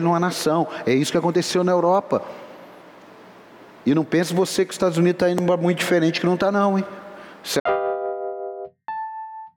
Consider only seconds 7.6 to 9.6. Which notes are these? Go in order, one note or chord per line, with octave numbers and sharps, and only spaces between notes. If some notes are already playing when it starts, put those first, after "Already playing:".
G4 B4 D#5 F5
A5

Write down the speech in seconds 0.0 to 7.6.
numa nação. É isso que aconteceu na Europa. E não pense você que os Estados Unidos está indo muito diferente, que não está, não, hein? Você